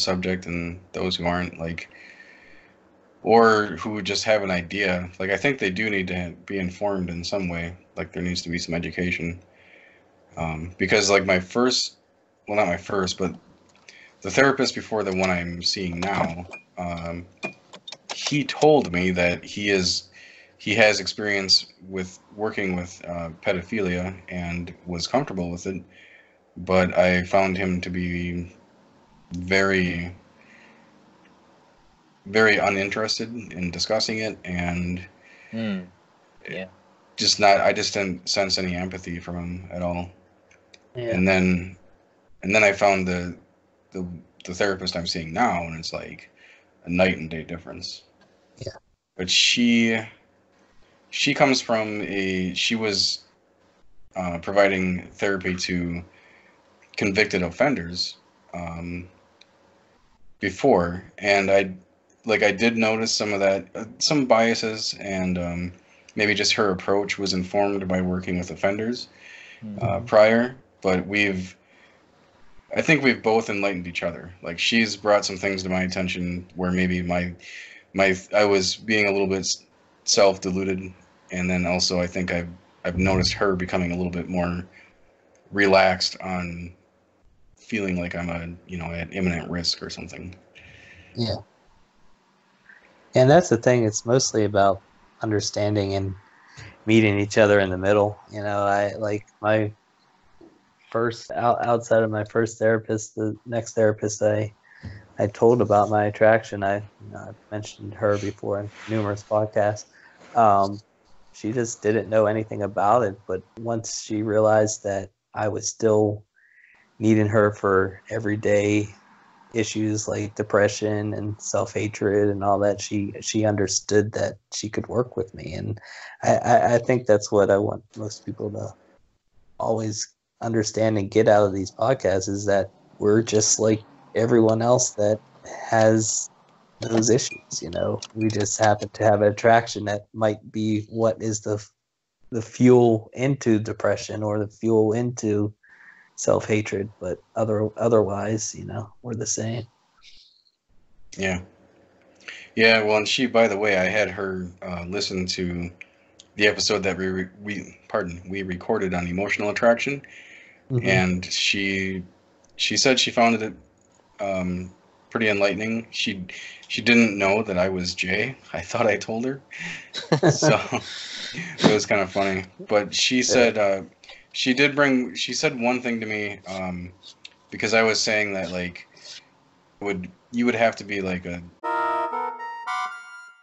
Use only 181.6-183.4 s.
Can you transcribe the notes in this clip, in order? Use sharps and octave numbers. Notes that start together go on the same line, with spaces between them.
E4 F4 A#4 D#5 E5
B3 A4 A#4
A#5
F#5 B5 C6 D6 F6
F6